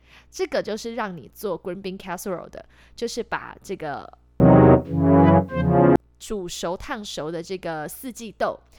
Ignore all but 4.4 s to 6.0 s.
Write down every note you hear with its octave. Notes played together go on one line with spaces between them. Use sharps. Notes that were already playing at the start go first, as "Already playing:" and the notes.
Already playing: E2 C3 D#3 F#3
F#2 C#3 E3
B4
E2 C#3 F3 C5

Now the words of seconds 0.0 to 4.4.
这个就是让你做 green bean casserole 的，就是把这个